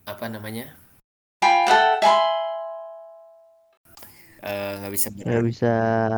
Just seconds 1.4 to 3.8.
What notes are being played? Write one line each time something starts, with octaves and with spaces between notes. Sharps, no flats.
F4 G5 G#5 B5
A4 E5 F#5 G5
E5 G#5 B5 C6